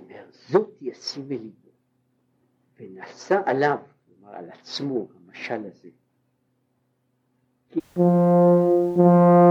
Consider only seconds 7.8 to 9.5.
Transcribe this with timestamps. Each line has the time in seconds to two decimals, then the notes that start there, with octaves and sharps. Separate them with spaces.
7.98 F3
8.97 F3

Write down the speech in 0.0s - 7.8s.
הוא אומר זאת ישים מליבו ונשא עליו, כלומר על עצמו המשל הזה. כי